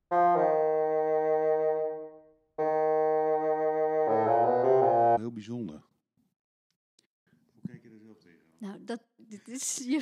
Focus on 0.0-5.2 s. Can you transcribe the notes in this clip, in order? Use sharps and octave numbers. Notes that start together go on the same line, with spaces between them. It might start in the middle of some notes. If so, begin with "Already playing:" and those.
F3
D#3
D#3
A2
A#2
B2
C3
A#2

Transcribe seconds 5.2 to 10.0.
heel bijzonder. Hoe kijk je er zelf tegenaan? Nou, dat, dit is, je